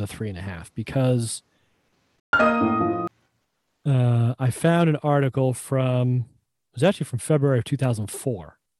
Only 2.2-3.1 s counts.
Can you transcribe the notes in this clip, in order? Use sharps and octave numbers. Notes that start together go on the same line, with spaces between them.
F6
A#3 D#5 D#6
A2
F3